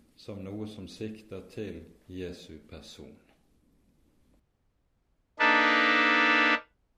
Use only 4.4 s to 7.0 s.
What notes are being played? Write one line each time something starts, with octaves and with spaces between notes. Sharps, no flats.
A#3 D4 D#4 A4 B4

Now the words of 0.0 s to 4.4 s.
som noe som sikter til Jesu person.